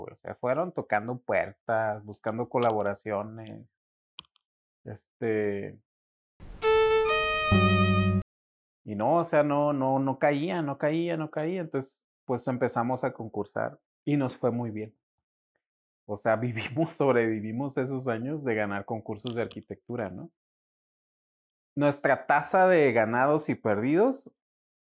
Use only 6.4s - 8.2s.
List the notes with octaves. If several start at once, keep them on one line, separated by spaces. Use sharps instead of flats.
A4
D#5
G2 F#3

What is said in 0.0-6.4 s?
güey, o sea, fueron tocando puertas, buscando colaboraciones, este,